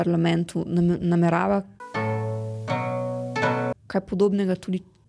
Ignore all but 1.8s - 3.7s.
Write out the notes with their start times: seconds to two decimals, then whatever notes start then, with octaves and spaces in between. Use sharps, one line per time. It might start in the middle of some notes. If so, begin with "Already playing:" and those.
Already playing: B4
1.94 A2 F#3 A4
2.68 B2 F#3
3.36 A4
3.42 B2 F#3 B4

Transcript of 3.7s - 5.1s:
kaj podobnega tudi